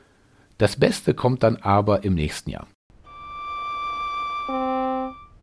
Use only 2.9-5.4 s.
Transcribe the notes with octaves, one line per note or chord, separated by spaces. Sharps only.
D6
C4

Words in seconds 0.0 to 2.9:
Das Beste kommt dann aber im nächsten Jahr.